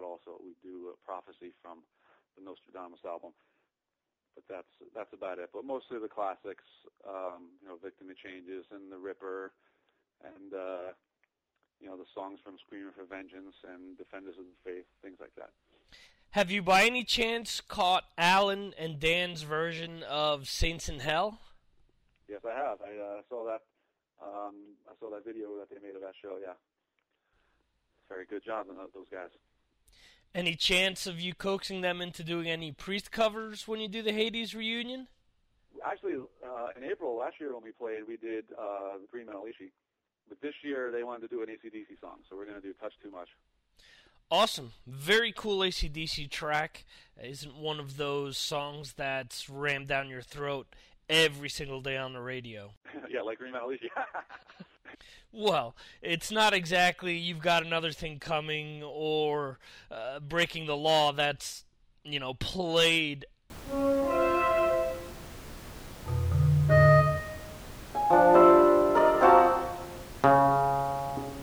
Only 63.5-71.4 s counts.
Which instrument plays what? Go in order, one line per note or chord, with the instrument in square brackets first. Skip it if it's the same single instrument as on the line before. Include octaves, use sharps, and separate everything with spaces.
[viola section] C#4
F4 C5 E5
[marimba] F2 B2
B2 D3
[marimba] E2 A2 D3 [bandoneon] D#5
[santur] G#5
F3 D4
G3 C5 D5 E5
A#4 D5 D#5
C4 F4 F#4 A5
[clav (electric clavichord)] C#3